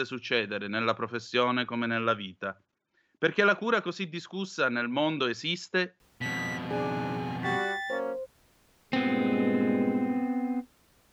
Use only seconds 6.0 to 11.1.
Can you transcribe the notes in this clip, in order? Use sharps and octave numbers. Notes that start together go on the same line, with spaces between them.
F2 B2 B6
G#2 D4 G#4 G#5
G3 F#4 G5 A6 B6
F#3 A#3 C#4 C5
G2 A#2 G#3 B3 C4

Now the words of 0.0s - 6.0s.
succedere, nella professione come nella vita. Perché la cura così discussa nel mondo esiste